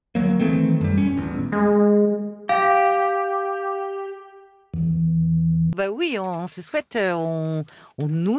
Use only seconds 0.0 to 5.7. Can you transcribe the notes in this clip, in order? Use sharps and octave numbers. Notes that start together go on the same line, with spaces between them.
D2 F#3 A#3
D#3 E3 A3 C4
F#2 G3
D#1 C#4
D#1 A1 E2
G#3
G4 F5
E2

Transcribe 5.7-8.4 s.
bah oui, on se souhaite, euh, on, on nous